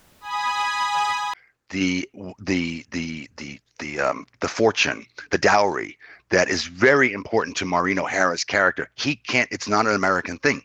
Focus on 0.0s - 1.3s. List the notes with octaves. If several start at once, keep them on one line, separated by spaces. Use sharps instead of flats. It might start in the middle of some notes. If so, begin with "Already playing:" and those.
G#5 B5 D#6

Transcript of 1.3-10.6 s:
the the the the the um the fortune, the dowry that is very important to Maureen O'Hara's character. He can't. It's not an American thing.